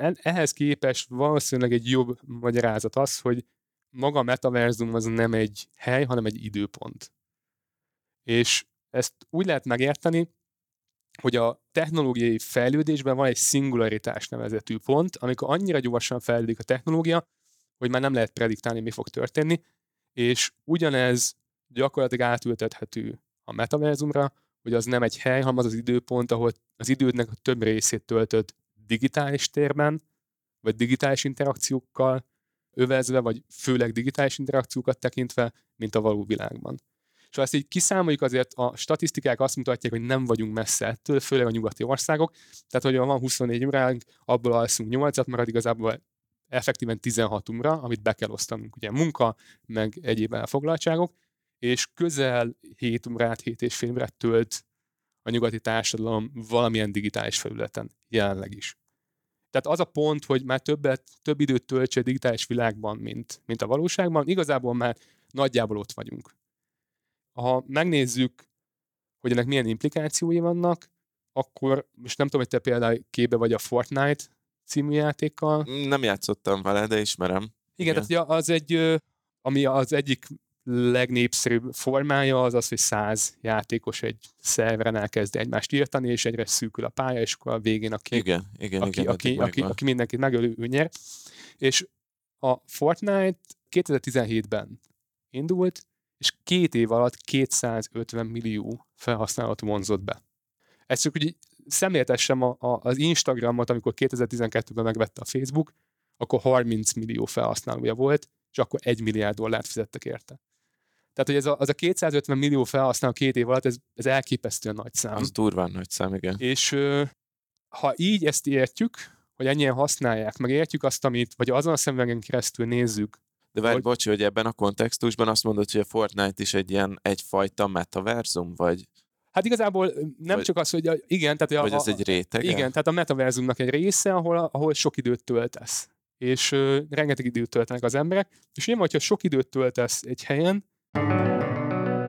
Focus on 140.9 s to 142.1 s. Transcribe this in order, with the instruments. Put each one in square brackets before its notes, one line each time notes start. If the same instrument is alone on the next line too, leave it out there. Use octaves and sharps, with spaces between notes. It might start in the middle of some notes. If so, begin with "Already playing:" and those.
[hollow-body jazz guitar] G#2 [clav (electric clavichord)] D3
[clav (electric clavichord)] F#3
[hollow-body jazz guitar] A2
[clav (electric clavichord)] B3
[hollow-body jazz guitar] B2 [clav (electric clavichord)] D3
[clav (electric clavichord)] D3
F#3
B3